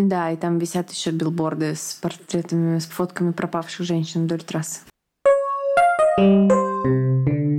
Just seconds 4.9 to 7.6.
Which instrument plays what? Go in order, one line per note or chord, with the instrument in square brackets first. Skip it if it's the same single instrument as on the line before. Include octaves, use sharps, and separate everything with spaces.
[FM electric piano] C#5
F5
D#5
G3
C5
C3
D3